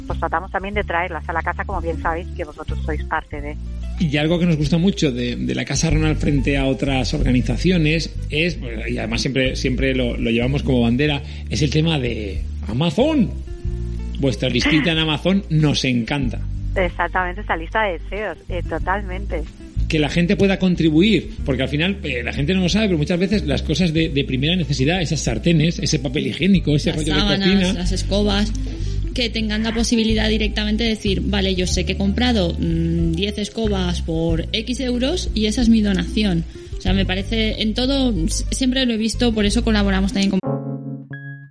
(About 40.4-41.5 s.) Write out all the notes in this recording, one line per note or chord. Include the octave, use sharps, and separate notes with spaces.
C#3 A3 C4 C#4
C#3 G#6